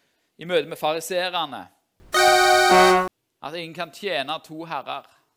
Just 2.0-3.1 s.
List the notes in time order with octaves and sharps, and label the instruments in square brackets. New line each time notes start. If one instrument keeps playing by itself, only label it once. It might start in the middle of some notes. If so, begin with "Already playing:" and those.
[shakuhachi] F#4 [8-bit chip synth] D#5 F#5 G5
[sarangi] F#3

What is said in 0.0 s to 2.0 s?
i møte med fariserene